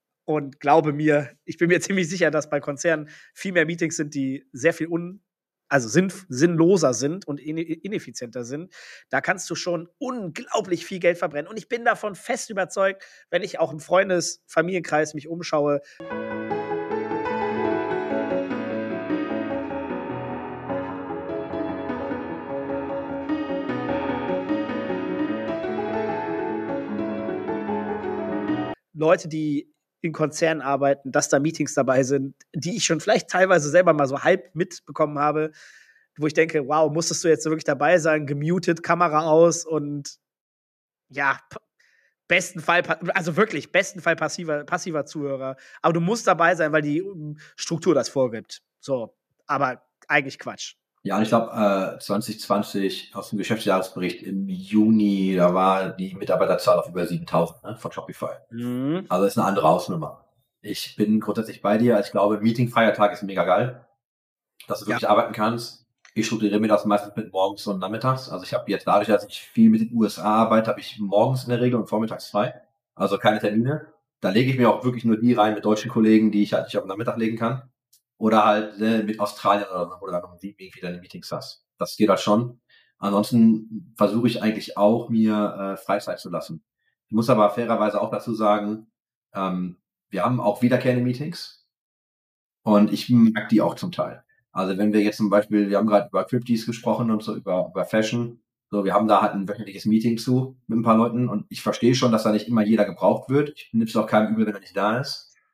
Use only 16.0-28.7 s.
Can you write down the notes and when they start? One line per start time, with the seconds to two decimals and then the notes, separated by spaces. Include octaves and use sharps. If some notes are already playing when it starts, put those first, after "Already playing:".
Already playing: E3 C#5
16.10 A2 B4
16.30 A2 B4
16.50 E3 G#4
16.70 E3 G#4
16.90 A2 A4
17.11 E3 A4
17.25 A2 B4
17.41 G#4
17.51 A2 F#4
17.64 E4
17.71 E3 F#4
17.90 E3 F#4
18.10 A2 C#4
18.30 F#3 C#4
18.50 A2 B3
18.70 A2
18.90 F#3 E4
19.10 F#3 D#4
19.30 A2 C#4
19.50 E2 C#4
19.70 E2 C#4
19.89 F#3 B3
20.09 B2
20.30 E2
20.50 E2
20.69 F#2 C#4
20.89 F#2
21.09 E3 G#4
21.29 C#3 E4
21.50 F#2 E4
21.59 D#4
21.69 F#2
21.89 E2 B3
22.00 C#4
22.09 E2 B3
22.29 E3
22.49 C#3 C#4
22.69 E2 C#4
22.89 E2 C#4
23.09 E2 C#4
23.29 E2 D#4
23.49 F#3 C#4
23.69 B2 B3
23.88 E2 C#4
24.03 C#4
24.08 E2 B3
24.28 F#3 C#4
24.49 A2 D#4
24.68 A2 B3
24.89 F#3 C#4
25.09 F#3
25.19 D#4
25.28 A2
25.48 E3 E4
25.63 A2 F#4
25.78 G#4
25.88 A2 A4
26.08 E3 G#4
26.28 E3
26.38 F#4
26.48 A2
26.68 E3 C#4
26.88 G#2
26.98 E4
27.08 G#2
27.18 E4
27.28 E3 F#4
27.48 E3 A4
27.67 G#2 G#4
27.88 E2 G#4
28.03 E2 F#4
28.18 E4
28.28 F#3 D#4
28.48 B2 D#4